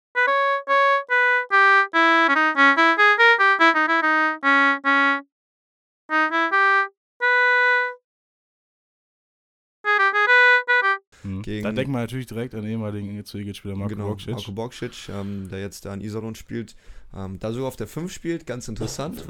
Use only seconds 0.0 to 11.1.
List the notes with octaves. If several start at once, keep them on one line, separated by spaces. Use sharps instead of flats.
B4
C#5
C#5
B4
G4
E4
C#4
D#4
C#4
E4
G#4
A#4
G4
E4
D#4
E4
D#4
C#4
C#4
D#4
E4
G4
B4
G#4
G4
G#4
B4
B4
G4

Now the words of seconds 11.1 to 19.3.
Mhm. Gegen da denkt man natürlich direkt an den ehemaligen spieler Marco genau, Bokcic. Marco Bokcic, ähm, der jetzt da in Iserlohn spielt. Ähm, da sogar auf der 5 spielt, ganz interessant.